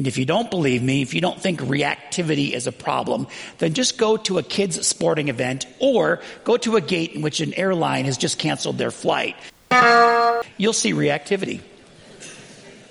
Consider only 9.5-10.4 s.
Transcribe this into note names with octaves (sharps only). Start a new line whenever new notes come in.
B3
A#3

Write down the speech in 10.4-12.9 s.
You'll see reactivity.